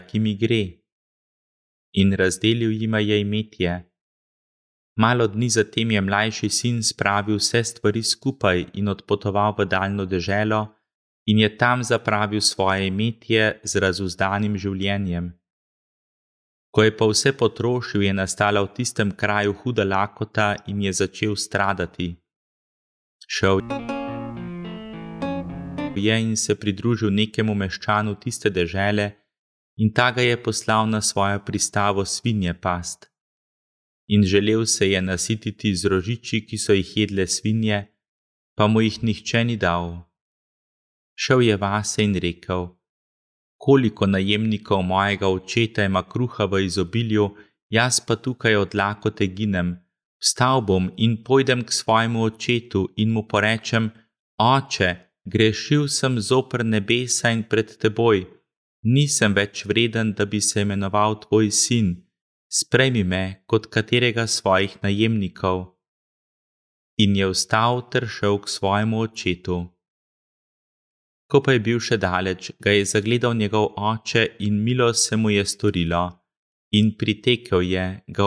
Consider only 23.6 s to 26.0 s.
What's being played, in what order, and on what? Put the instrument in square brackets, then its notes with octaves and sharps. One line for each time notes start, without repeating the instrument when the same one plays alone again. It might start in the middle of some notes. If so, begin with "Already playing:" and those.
Already playing: [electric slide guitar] A#2
[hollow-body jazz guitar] C#4
[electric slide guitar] A#3
[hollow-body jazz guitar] C#4
[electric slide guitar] A#2
F3
A3
E3
[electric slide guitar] F2 [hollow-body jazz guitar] C#4
[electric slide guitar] C#3
[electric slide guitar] C4 [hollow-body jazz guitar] D4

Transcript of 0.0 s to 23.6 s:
ki mi gre. In razdelil jima je imetje. Malo dni zatem je mlajši sin spravil vse stvari skupaj in odpotoval v daljno deželo, in je tam zapravil svoje imetje z razuzdanim življenjem. Ko je pa vse potrošil, je nastala v tistem kraju huda lakota in je začel stradati. Šel